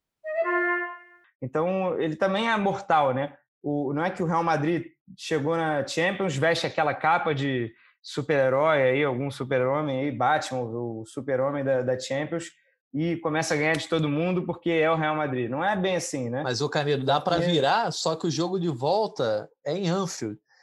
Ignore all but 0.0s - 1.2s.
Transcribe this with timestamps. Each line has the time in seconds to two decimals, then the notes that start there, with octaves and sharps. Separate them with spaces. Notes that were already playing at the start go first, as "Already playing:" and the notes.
0.24 D#5
0.34 E5
0.44 F4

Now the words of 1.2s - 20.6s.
Então, ele também é mortal, né? O, não é que o Real Madrid chegou na Champions, veste aquela capa de super-herói aí, algum super-homem aí, Batman, o super-homem da, da Champions, e começa a ganhar de todo mundo porque é o Real Madrid. Não é bem assim, né? Mas o Canedo dá para virar, só que o jogo de volta é em Anfield.